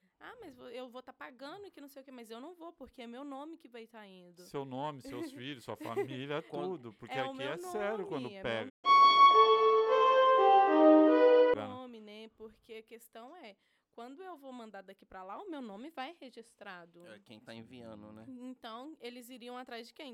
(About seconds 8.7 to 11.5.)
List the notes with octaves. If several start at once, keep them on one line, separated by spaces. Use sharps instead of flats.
C#6
A4
C5
G4
D#4
B4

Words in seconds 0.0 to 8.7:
Ah, mas eu vou estar pagando e que não sei o quê, mas eu não vou, porque é meu nome que vai estar indo. Seu nome, seus filhos, sua família, tudo. Porque o aqui meu é sério quando nome, é pega.